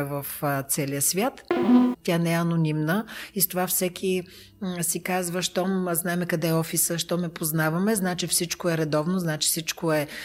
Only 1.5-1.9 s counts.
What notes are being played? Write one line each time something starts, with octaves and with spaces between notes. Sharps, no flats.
F4
B3
G3
B3